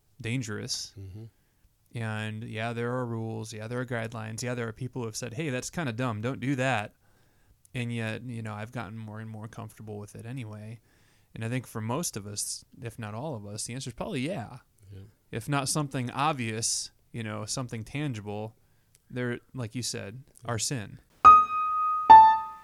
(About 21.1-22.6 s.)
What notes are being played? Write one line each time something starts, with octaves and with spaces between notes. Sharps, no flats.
D#6
A5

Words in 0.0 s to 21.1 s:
dangerous. hmm And yeah, there are rules. Yeah, there are guidelines. Yeah, there are people who have said, hey, that's kind of dumb. Don't do that. And yet, you know, I've gotten more and more comfortable with it anyway. And I think for most of us, if not all of us, the answer is probably yeah. Yeah. If not something obvious, you know, something tangible, there, like you said, our sin.